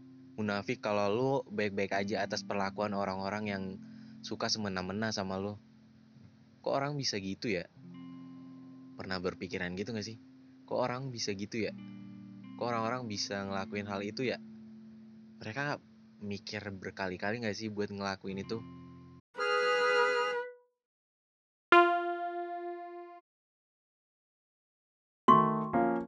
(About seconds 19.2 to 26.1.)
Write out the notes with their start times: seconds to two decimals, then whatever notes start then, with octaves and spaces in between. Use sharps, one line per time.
19.39 G#4 B4 F6
21.72 F4
25.28 D#3 A3 F#4 C6 C#6
25.73 F3 A#3 C#4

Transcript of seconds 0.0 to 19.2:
munafik kalau lu baik-baik aja atas perlakuan orang-orang yang suka semena-mena sama lo. Kok orang bisa gitu ya? Pernah berpikiran gitu gak sih? Kok orang bisa gitu ya? Kok orang-orang bisa ngelakuin hal itu ya? Mereka mikir berkali-kali gak sih buat ngelakuin itu?